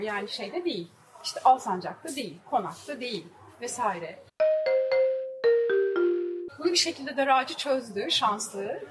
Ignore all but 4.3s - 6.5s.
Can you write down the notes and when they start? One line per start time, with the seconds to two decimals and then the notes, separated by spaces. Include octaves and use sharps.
4.40 D#5
4.66 C5
4.92 C5
5.44 A#4
5.70 G4
5.96 F4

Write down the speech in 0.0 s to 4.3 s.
Yani şeyde değil işte Alsancak'ta değil, Konak'ta değil vesaire.